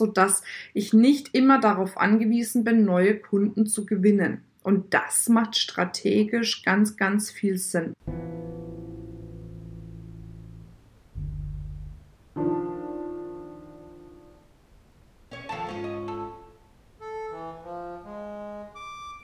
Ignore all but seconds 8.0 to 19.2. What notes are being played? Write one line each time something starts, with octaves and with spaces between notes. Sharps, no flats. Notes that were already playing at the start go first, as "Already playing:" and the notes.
A1 E3 F3 B3
F#1 D2
D#3 F3 D4
C#4 C#5
D#2 F3 A4 F5 A5
G#2 C#4 F4
D#5
A4
A4
E3
F3
G#3
D6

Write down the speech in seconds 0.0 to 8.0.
sodass ich nicht immer darauf angewiesen bin, neue Kunden zu gewinnen. Und das macht strategisch ganz, ganz viel Sinn.